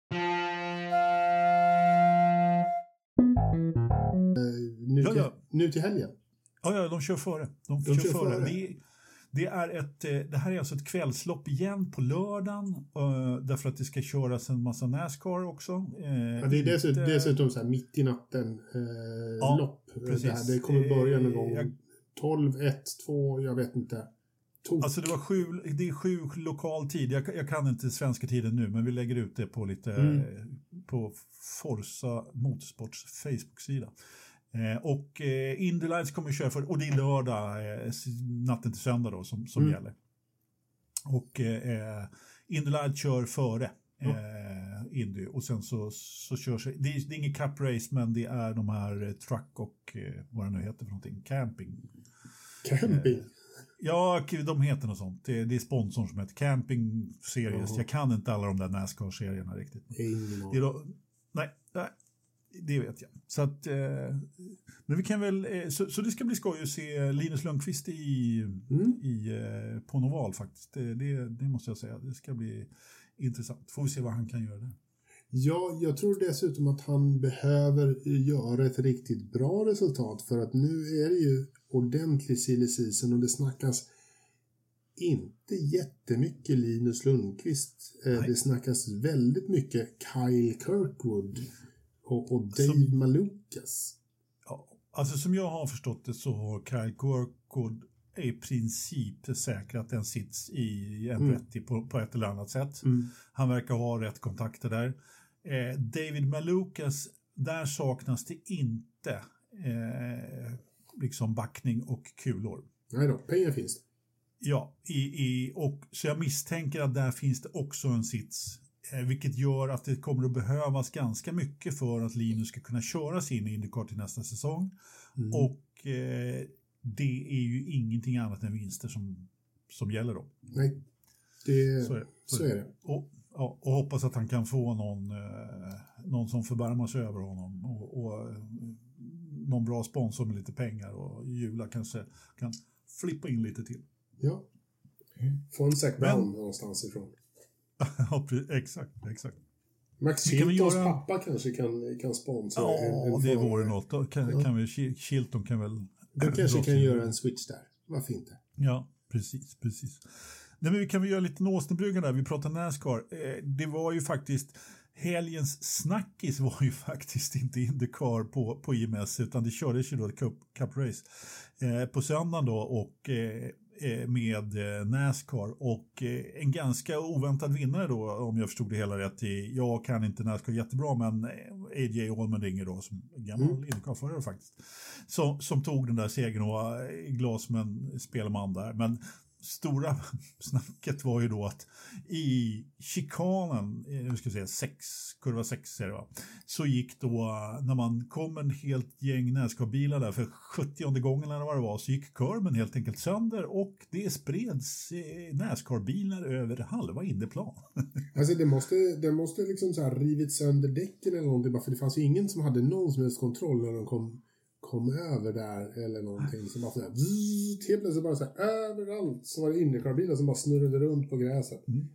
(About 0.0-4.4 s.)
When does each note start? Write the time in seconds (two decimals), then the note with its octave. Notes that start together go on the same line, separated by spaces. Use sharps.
0.12 F3
0.91 F5
3.18 B3
3.36 G#1
3.53 E3
3.75 A#2
3.89 D1
4.13 F#3